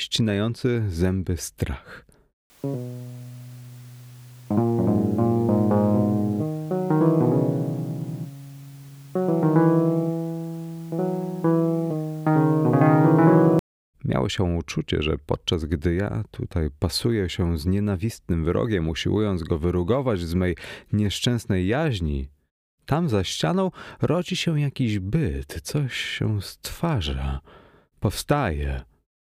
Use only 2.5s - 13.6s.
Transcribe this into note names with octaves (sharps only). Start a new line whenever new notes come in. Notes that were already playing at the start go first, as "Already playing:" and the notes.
C#3
B2
G#2
A#2
F#2
G#2
A#2
G#2
G#2
B2
D#3
F#3
D#3
E3
B2
C#3
F#3
E3
D#3
E3
E3
F#3
E3
D#3
D#3
C#3
B2
C#3
D#3
E3
E3
F#3